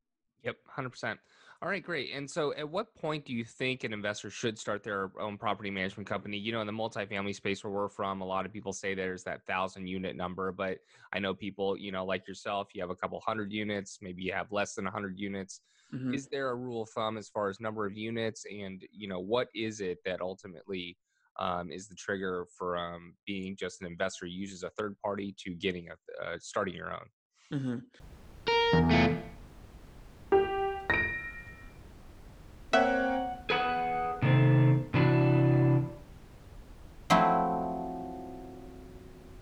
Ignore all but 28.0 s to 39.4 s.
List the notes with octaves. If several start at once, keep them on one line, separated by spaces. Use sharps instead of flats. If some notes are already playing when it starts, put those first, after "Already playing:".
A#4
E2
A3 F4
G4
A#6 D7
A#3 C4 C#5 E5 F#5 G5
G#4 B4 F#5
C3 D#3 A3 C4
C3 E3 D4 F#4
F3 F#3 A3 C4 E4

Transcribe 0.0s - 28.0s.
Yep, 100%. All right, great. And so at what point do you think an investor should start their own property management company? You know, in the multifamily space where we're from, a lot of people say there's that thousand unit number, but I know people, you know, like yourself, you have a couple hundred units, maybe you have less than 100 units. Mm-hmm. Is there a rule of thumb as far as number of units? And, you know, what is it that ultimately um, is the trigger for um, being just an investor uses a third party to getting a uh, starting your own? Mm-hmm.